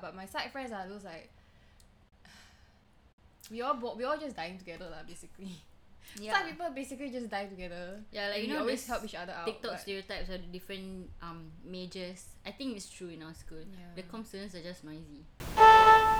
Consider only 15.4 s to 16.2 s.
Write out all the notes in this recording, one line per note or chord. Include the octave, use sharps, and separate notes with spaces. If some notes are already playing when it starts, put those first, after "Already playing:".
A4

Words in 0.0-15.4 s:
But my psych friends are those like. We all bo- we all just dying together lah, basically. Yeah. Psych people basically just die together. Yeah, like you know, always help each other out. TikTok but- stereotypes the different um majors. I think it's true in our school. Yeah. The com students are just noisy.